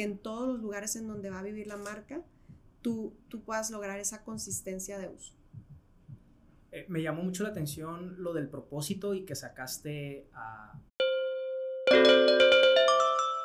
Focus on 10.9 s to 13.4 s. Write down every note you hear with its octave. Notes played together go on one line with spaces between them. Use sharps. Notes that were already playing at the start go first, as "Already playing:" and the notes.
C5
C5
C4 F#4 A4 D5
D5
C5
D5
C5
C5
C5
E5
D6
E6
E6